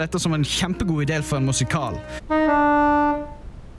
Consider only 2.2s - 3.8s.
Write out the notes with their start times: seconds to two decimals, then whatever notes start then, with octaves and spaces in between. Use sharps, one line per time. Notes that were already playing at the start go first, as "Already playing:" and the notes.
2.30 D#4
2.48 D4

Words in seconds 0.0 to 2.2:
dette som en kjempegod idé for en musikal.